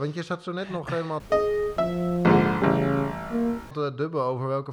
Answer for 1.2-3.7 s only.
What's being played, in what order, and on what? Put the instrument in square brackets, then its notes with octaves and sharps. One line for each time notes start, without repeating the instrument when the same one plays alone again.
[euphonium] G#4 [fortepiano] D#5
[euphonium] F3 [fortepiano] E5
[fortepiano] A#1 G#2 D3
[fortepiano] A1 G3 [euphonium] C#3
[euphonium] A#3